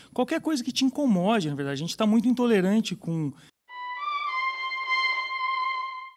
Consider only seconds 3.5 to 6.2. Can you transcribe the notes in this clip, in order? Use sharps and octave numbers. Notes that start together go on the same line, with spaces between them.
B5
D6
C6
C6
C6
C6